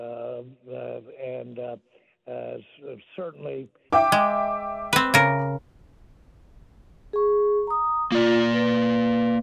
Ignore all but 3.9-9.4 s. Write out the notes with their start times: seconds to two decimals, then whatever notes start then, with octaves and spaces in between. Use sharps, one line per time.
3.93 E5 G5 D6
4.12 G#3
4.93 C4 B4
5.14 C#3 A#4
7.13 G#4 C#6
7.67 A#5 D#6
8.12 A#3 F4 D5
8.54 B4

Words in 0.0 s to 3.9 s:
uh, and uh, uh, certainly